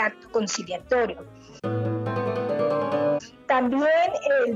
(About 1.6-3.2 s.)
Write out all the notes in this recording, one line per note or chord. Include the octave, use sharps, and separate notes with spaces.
A2 B3
A2
A3 C4
B3
A3 A#3
B3
D3 B3
A#3
A#3 C4
C#4
D3 B3